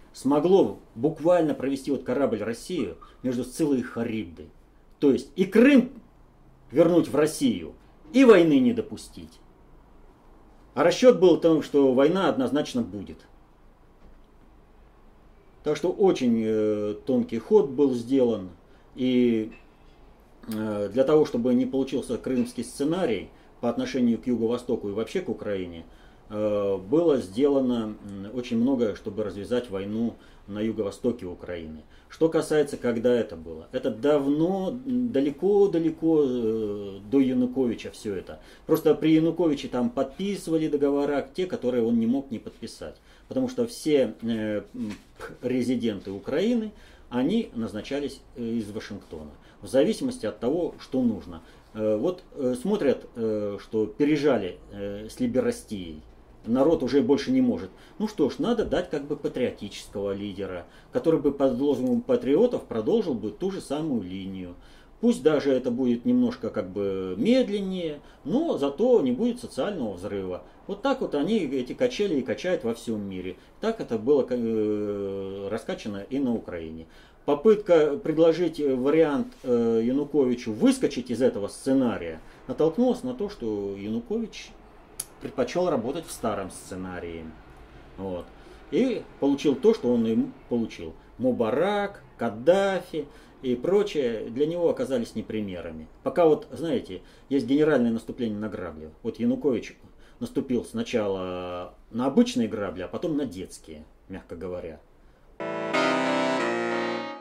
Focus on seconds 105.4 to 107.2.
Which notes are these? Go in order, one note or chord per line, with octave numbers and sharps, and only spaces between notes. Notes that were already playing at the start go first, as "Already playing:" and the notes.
Already playing: A2 E3 G3
C3 E3 G3 D#4 F4
D4 E4
A#2 F3
C#4 D#4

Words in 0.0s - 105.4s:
смогло буквально провести вот корабль Россию между Сцилой и Харибдой. То есть и Крым вернуть в Россию, и войны не допустить. А расчет был в том, что война однозначно будет. Так что очень э, тонкий ход был сделан. И э, для того, чтобы не получился крымский сценарий по отношению к Юго-Востоку и вообще к Украине, э, было сделано очень много, чтобы развязать войну на юго-востоке Украины. Что касается, когда это было, это давно, далеко-далеко э, до Януковича все это. Просто при Януковиче там подписывали договора, те, которые он не мог не подписать. Потому что все э, резиденты Украины, они назначались э, из Вашингтона. В зависимости от того, что нужно. Э, вот э, смотрят, э, что пережали э, с Либерастией народ уже больше не может. Ну что ж, надо дать как бы патриотического лидера, который бы под лозунгом патриотов продолжил бы ту же самую линию. Пусть даже это будет немножко как бы медленнее, но зато не будет социального взрыва. Вот так вот они эти качели и качают во всем мире. Так это было э, раскачано и на Украине. Попытка предложить вариант э, Януковичу выскочить из этого сценария натолкнулась на то, что Янукович предпочел работать в старом сценарии. Вот. И получил то, что он и получил. Мубарак, Каддафи и прочее для него оказались не примерами. Пока вот, знаете, есть генеральное наступление на грабли. Вот Янукович наступил сначала на обычные грабли, а потом на детские, мягко говоря.